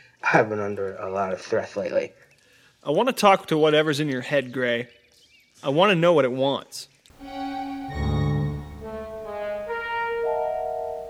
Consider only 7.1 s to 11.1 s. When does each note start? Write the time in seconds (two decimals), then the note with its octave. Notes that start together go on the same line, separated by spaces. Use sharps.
7.21 C#4 F#5 G5
7.90 D2 G#2 C#6 A#6
8.81 A3
9.24 G#3
9.67 A#4
10.22 A#4 D#5 E5 F#5 A5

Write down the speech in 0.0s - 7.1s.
I've been under a lot of stress lately. I want to talk to whatever's in your head, Gray. I want to know what it wants.